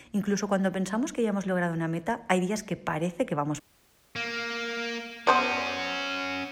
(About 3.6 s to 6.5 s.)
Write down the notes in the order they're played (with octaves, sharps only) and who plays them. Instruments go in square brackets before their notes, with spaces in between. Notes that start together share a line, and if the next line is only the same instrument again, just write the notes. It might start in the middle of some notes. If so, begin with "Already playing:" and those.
[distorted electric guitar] A#3
[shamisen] B3 C5 D5 [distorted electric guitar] C#4 F#4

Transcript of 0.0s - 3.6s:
Incluso cuando pensamos que ya hemos logrado una meta, hay días que parece que vamos